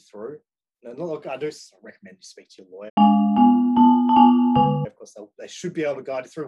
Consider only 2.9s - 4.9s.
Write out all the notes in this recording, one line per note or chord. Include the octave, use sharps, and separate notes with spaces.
G#3 G#5
B3 G#5
B3 A5
A5
B3 G#5
D3 G#5